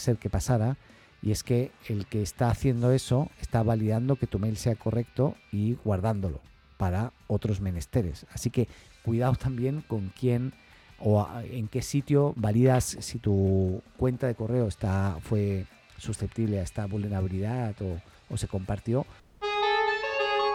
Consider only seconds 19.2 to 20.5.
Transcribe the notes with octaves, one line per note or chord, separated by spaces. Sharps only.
G#4
A4
A5
C#5
G#4
C#6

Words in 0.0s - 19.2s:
ser que pasara, y es que el que está haciendo eso está validando que tu mail sea correcto y guardándolo para otros menesteres. Así que cuidado también con quién o en qué sitio validas si tu cuenta de correo está fue susceptible a esta vulnerabilidad o, se compartió,